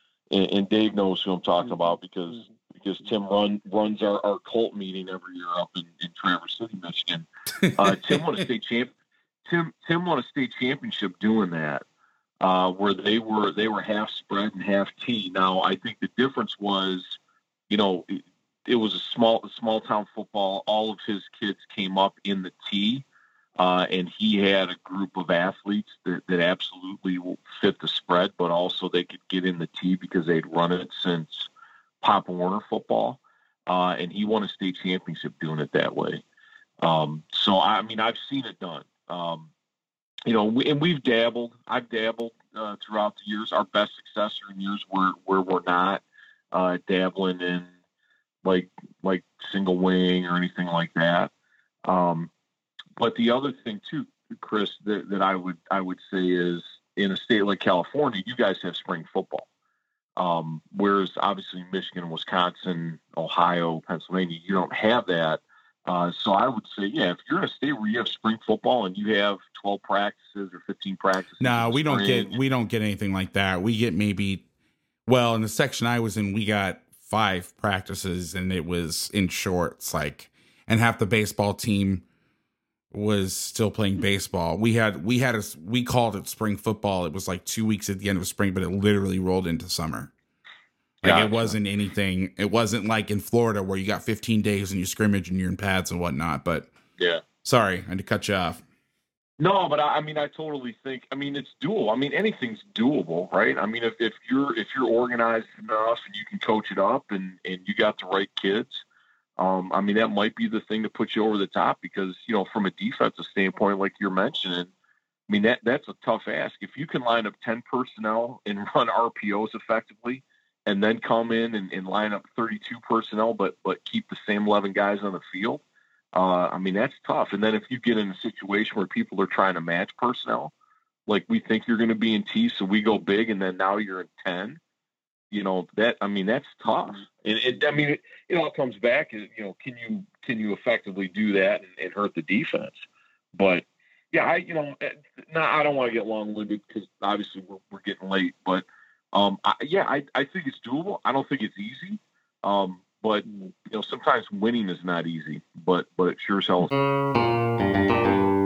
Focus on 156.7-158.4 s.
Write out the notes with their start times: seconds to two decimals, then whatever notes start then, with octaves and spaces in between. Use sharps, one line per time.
156.71 C#3
157.15 A#2
157.60 G2
157.75 G2
157.90 A#2
158.05 G2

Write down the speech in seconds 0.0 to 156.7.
and, and, Dave knows who I'm talking about because because Tim run runs our, our cult meeting every year up in, in Traverse City, Michigan. Uh, Tim won a state champ. Tim Tim won a state championship doing that, uh, where they were they were half spread and half T. Now I think the difference was, you know it was a small small town football. All of his kids came up in the T, uh, and he had a group of athletes that, that absolutely fit the spread, but also they could get in the T because they'd run it since Pop Warner football, uh, and he won a state championship doing it that way. Um, so I mean, I've seen it done. Um, you know, we, and we've dabbled. I've dabbled uh, throughout the years. Our best success are in years where where we're not uh, dabbling in like like single wing or anything like that. Um, but the other thing too, Chris, that, that I would I would say is in a state like California, you guys have spring football. Um, whereas obviously Michigan, Wisconsin, Ohio, Pennsylvania, you don't have that. Uh, so I would say, yeah, if you're in a state where you have spring football and you have 12 practices or 15 practices, no, we don't get we don't get anything like that. We get maybe, well, in the section I was in, we got five practices and it was in shorts like and half the baseball team was still playing baseball. We had we had a we called it spring football. It was like 2 weeks at the end of spring but it literally rolled into summer. Like gotcha. it wasn't anything. It wasn't like in Florida where you got 15 days and you scrimmage and you're in pads and whatnot. But yeah, sorry, I had to cut you off. No, but I, I, mean, I totally think. I mean, it's doable. I mean, anything's doable, right? I mean, if, if you're if you're organized enough and you can coach it up and and you got the right kids, um, I mean, that might be the thing to put you over the top because you know, from a defensive standpoint, like you're mentioning, I mean that that's a tough ask. If you can line up ten personnel and run RPOs effectively, and then come in and, and line up 32 personnel, but but keep the same 11 guys on the field uh, I mean, that's tough. And then if you get in a situation where people are trying to match personnel, like we think you're going to be in T, so we go big, and then now you're in 10, you know, that, I mean, that's tough. And it, I mean, it, it all comes back, you know, can you, can you effectively do that and, and hurt the defense? But yeah, I, you know, eh, no, I don't want to get long winded because obviously we're, we're getting late, but um, I, yeah, I, I think it's doable. I don't think it's easy. Um, but you know, sometimes winning is not easy, but but it sure as hell